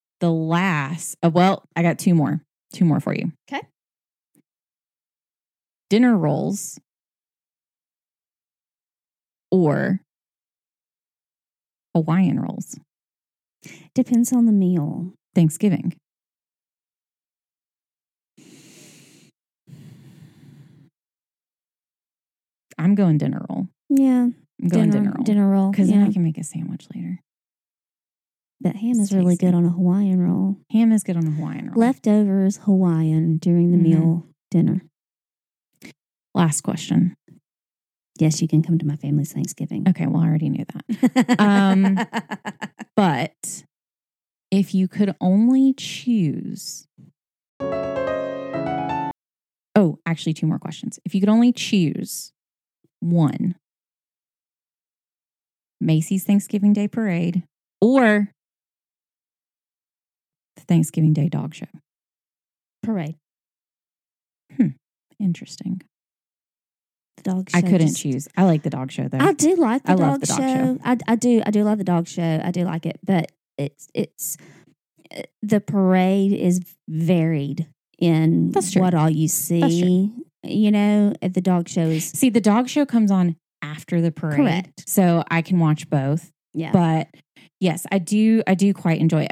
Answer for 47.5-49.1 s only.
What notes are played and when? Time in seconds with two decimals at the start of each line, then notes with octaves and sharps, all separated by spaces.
47.60 C#3 F#3 A3 C#5
47.72 E5
47.83 C#5
47.96 C5
48.07 D#5
48.53 C#3 E3 G#3 E5
48.66 F#5
48.78 G#5
48.89 A5